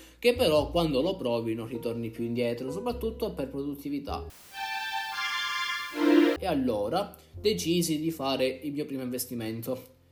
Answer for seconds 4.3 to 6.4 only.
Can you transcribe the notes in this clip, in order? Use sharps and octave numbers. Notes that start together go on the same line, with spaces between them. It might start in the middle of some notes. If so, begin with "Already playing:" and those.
G5 A5
C6 D6 F6 G#6 A6 C7
D4 E4 F4 A#4 C5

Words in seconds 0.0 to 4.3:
che però quando lo provi non ritorni più indietro, soprattutto per produttività.